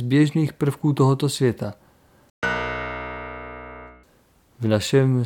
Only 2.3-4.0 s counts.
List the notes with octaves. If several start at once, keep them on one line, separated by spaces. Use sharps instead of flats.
B1 A#4 F#6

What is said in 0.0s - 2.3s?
běžných prvků tohoto světa.